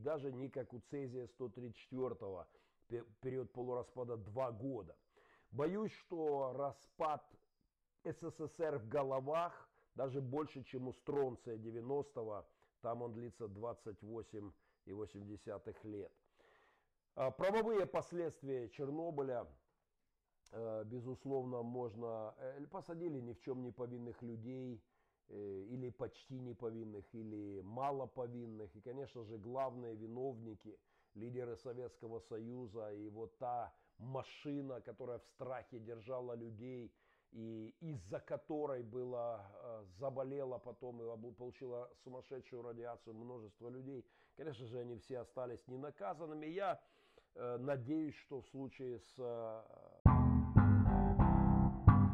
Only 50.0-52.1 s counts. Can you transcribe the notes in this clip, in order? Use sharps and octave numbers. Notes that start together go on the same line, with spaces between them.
D#2 B2 G#3
D2 G2 G#3 B3
F#1 E2 G3
E1 C2 G2 E3
G2 C#3 G3 B3